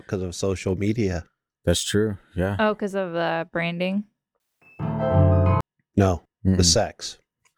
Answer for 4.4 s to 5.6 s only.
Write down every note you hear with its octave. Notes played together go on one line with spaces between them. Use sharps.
E7
D#1 A3
A4 C5 E5 G5
F#2 D3 A3 D4
D#6
E1 B5 C6 D#6 C#7 D#7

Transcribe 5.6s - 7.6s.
No, the Mm-mm. sex.